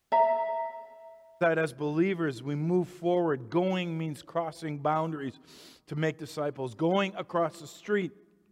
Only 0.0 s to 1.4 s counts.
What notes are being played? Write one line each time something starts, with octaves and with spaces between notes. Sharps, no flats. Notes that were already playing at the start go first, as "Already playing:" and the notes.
E5 A#5